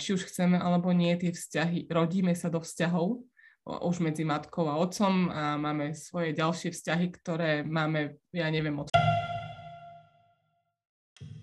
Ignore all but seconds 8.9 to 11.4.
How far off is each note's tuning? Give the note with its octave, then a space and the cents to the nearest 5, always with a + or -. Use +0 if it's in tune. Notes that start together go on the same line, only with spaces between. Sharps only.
F5 -20